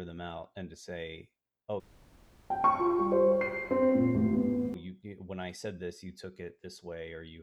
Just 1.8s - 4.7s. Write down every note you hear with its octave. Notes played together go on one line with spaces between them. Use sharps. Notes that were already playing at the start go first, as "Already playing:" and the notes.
G5
C#6
F4
G3
C5
C7
C4
A#2
A1
B3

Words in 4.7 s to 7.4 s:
you, you when i said this you took it this way or you